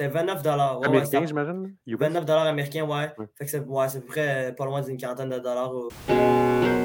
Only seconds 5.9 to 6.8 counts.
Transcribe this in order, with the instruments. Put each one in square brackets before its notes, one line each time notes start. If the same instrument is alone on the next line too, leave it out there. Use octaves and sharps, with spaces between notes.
[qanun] B2 G#3 C#4
F#3 B3 A#4 C5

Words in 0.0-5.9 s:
C'était 29$. Ouais, américain, j'imagine? 29$ américains, ouais. Fait que c'est ouais, à peu près euh, pas loin d'une quarantaine de dollars